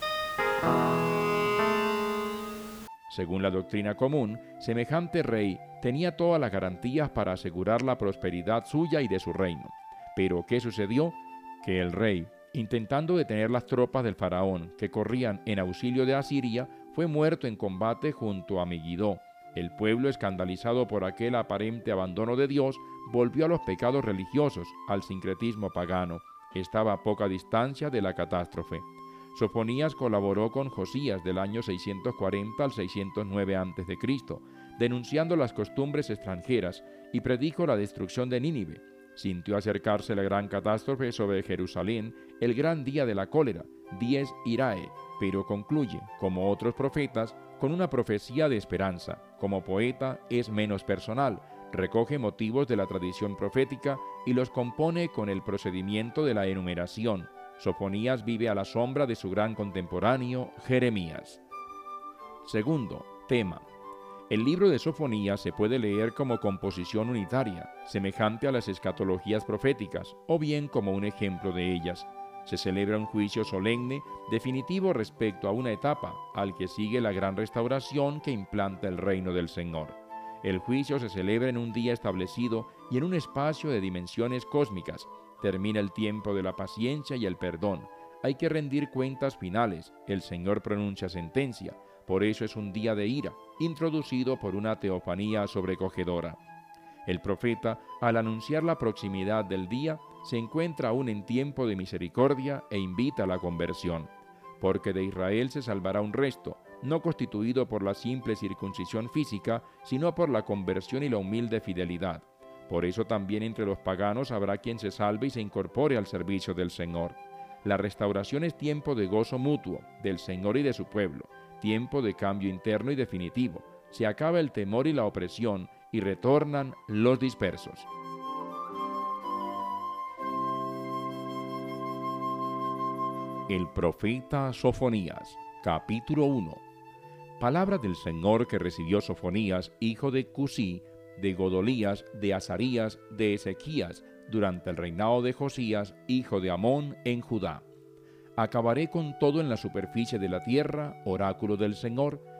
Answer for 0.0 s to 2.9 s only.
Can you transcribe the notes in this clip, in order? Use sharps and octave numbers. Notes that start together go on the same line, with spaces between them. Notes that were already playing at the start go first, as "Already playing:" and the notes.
D#5
C4 G#4 A#4
B2 E3 G#3
A3